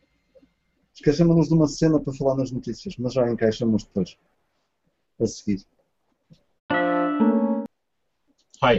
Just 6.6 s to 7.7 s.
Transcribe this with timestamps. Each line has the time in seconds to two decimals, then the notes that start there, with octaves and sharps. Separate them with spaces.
6.71 F3 D4 E5
7.20 A3 A#3 C#4